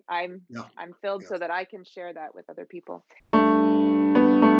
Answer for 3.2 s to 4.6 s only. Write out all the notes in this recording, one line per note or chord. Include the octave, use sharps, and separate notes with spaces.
G2 A3
B3
A3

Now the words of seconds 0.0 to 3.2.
I'm yeah. I'm filled yeah. so that I can share that with other people.